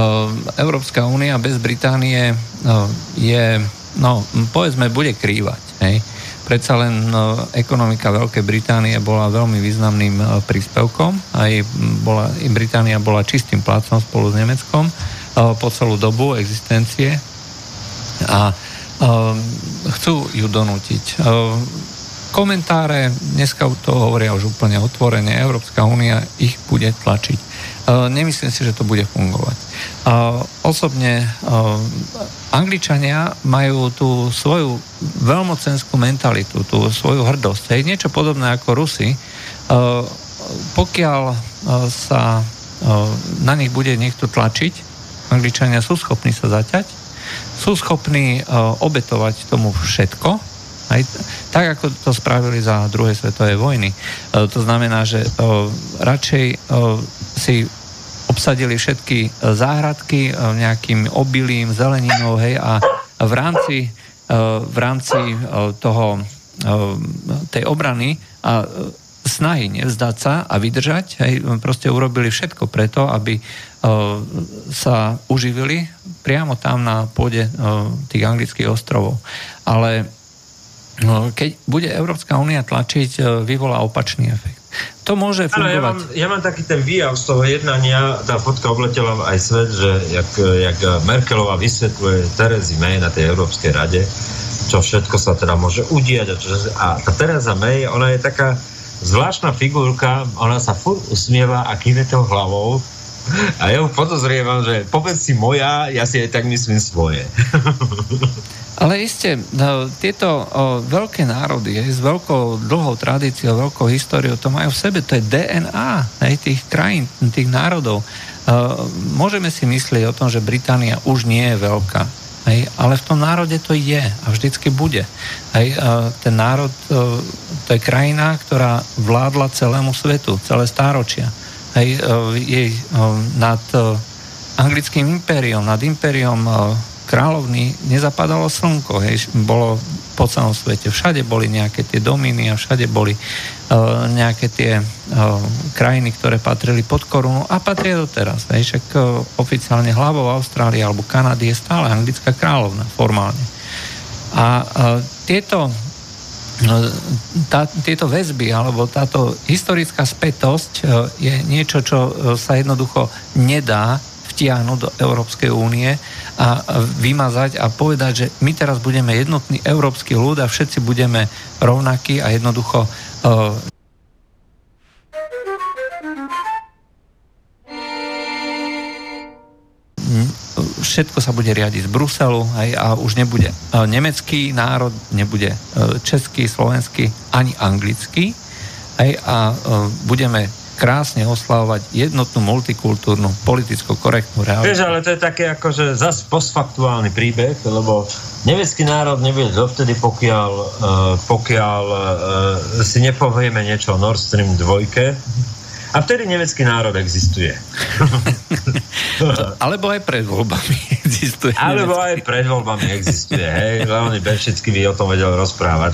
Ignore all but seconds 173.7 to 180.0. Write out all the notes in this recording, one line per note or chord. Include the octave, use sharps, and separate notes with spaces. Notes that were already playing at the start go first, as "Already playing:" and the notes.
D#5
B4
G4
C#6
C5
F5
D#4
C#4
C6
A5
B3 D4 A#4 C7 D7